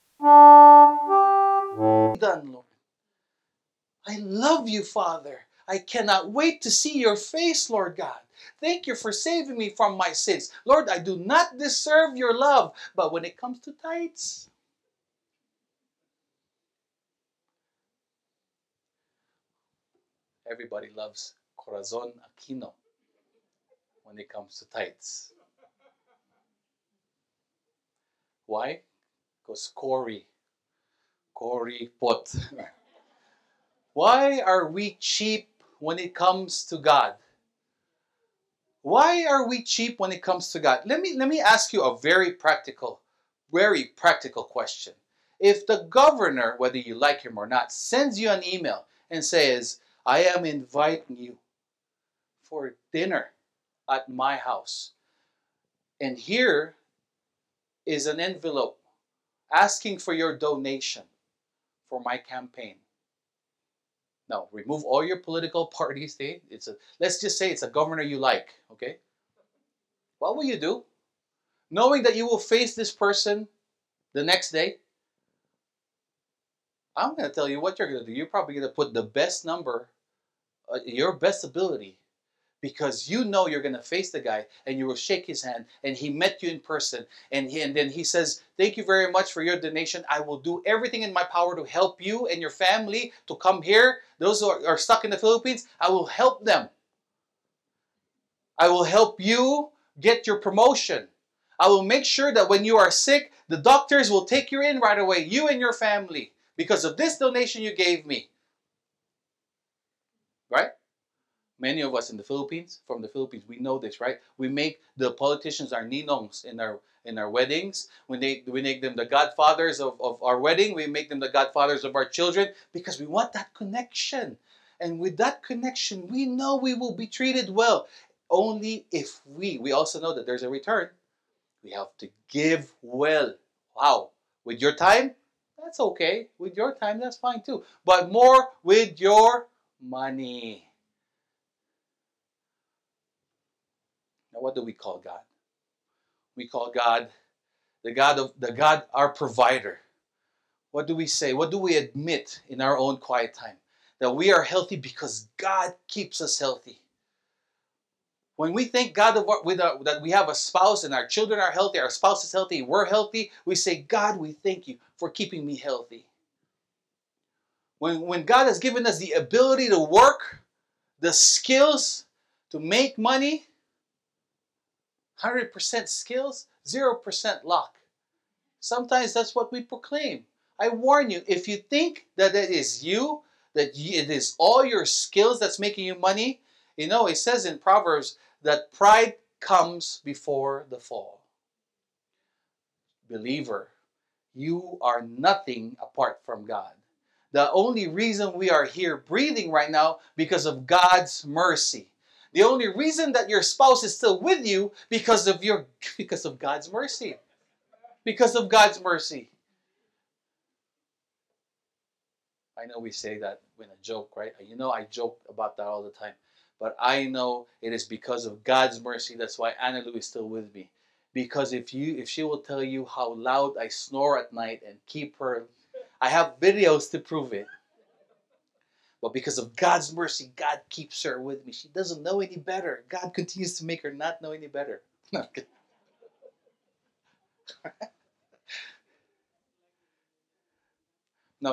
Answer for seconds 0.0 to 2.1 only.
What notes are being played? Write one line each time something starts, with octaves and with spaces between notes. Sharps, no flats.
D4
G4
A2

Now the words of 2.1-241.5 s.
done, Lord. I love you, Father. I cannot wait to see your face, Lord God. Thank you for saving me from my sins. Lord, I do not deserve your love. But when it comes to tithes, everybody loves Corazon Aquino when it comes to tithes. Why? Because Corey, Corey Pot. Why are we cheap when it comes to God? Why are we cheap when it comes to God? Let me let me ask you a very practical, very practical question. If the governor, whether you like him or not, sends you an email and says, I am inviting you for dinner at my house. And here is an envelope asking for your donation for my campaign. Now, remove all your political parties. Eh? It's a, let's just say it's a governor you like, okay? What will you do? Knowing that you will face this person the next day, I'm going to tell you what you're going to do. You're probably going to put the best number, uh, your best ability because you know you're going to face the guy and you will shake his hand and he met you in person. And, he, and then he says thank you very much for your donation. I will do everything in my power to help you and your family to come here. Those who are, are stuck in the philippines i will help them. I will help you get your promotion. I will make sure that when you are sick the doctors will take you in right away, you and your family, because of this donation you gave me. Right? Many of us in the Philippines, from the Philippines, we know this, right? We make the politicians our ninongs in our in our weddings. We make, we make them the godfathers of, of our wedding. We make them the godfathers of our children because we want that connection. And with that connection, we know we will be treated well. Only if we, we also know that there's a return. We have to give well. Wow. With your time, that's okay. With your time, that's fine too. But more with your money. Now, what do we call God? We call God the God of the God our provider. What do we say? What do we admit in our own quiet time? That we are healthy because God keeps us healthy. When we thank God with our, that we have a spouse and our children are healthy, our spouse is healthy, we're healthy, we say, God, we thank you for keeping me healthy. When, when God has given us the ability to work, the skills to make money, 100% skills, 0% luck. Sometimes that's what we proclaim. I warn you, if you think that it is you, that it is all your skills that's making you money, you know, it says in Proverbs that pride comes before the fall. Believer, you are nothing apart from God. The only reason we are here breathing right now because of God's mercy. The only reason that your spouse is still with you because of your because of God's mercy. Because of God's mercy. I know we say that in a joke, right? You know I joke about that all the time. But I know it is because of God's mercy. That's why Anna Lou is still with me. Because if you if she will tell you how loud I snore at night and keep her I have videos to prove it. But because of God's mercy, God keeps her with me. She doesn't know any better. God continues to make her not know any better. now,